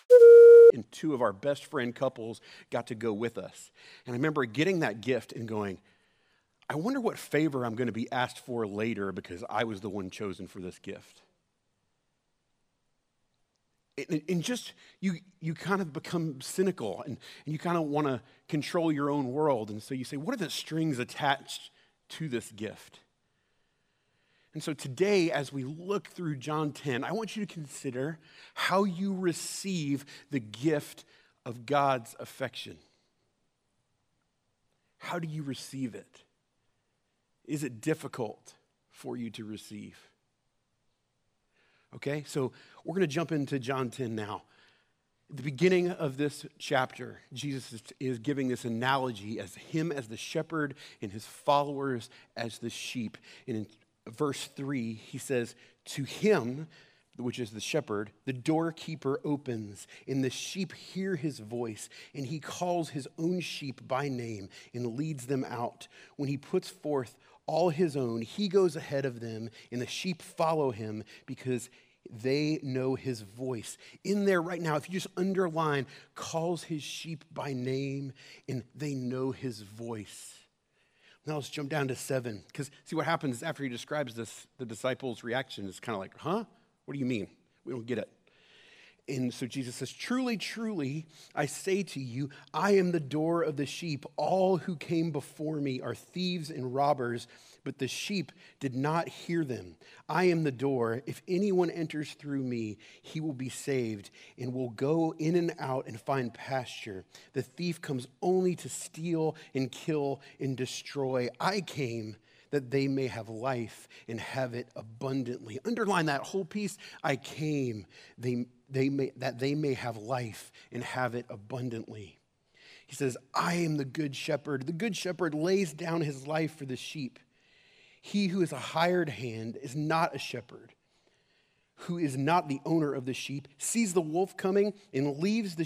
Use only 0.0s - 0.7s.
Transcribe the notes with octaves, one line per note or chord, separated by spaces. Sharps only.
B4
A#4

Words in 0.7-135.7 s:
And two of our best friend couples got to go with us. And I remember getting that gift and going, I wonder what favor I'm going to be asked for later because I was the one chosen for this gift. and, just you, you kind of become cynical and, and you kind of want to control your own world. And so you say, what are the strings attached to this gift? And so today, as we look through John 10, I want you to consider how you receive the gift of God's affection. How do you receive it? Is it difficult for you to receive? Okay, so we're going to jump into John 10 now. At the beginning of this chapter, Jesus is, giving this analogy as him as the shepherd and his followers as the sheep. And in verse 3, he says, To him, which is the shepherd, the doorkeeper opens, and the sheep hear his voice, and he calls his own sheep by name and leads them out. When he puts forth all his own. He goes ahead of them, and the sheep follow him because they know his voice. In there right now, if you just underline, calls his sheep by name, and they know his voice. Now let's jump down to seven, because see what happens after he describes this, the disciples' reaction is kind of like, huh? What do you mean? We don't get it. And so Jesus says, Truly, truly, I say to you, I am the door of the sheep. All who came before me are thieves and robbers, but the sheep did not hear them. I am the door. If anyone enters through me, he will be saved and will go in and out and find pasture. The thief comes only to steal and kill and destroy. I came that they may have life and have it abundantly. Underline that whole piece. I came they, they may, that they may have life and have it abundantly. He says, I am the good shepherd. The good shepherd lays down his life for the sheep. He who is a hired hand is not a shepherd, who is not the owner of the sheep, sees the wolf coming and leaves the